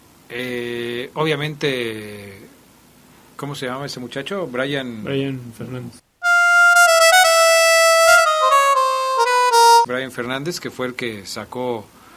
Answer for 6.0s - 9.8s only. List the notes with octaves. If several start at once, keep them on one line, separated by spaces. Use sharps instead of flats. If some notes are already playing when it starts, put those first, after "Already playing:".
F5
F5
E5
E5
F#5
E5
F5
E5
D#5
C5
C#5
C5
A#4
B4
A#4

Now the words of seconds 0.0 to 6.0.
Eh, obviamente, ¿cómo se llama ese muchacho? Brian, Brian Fernández.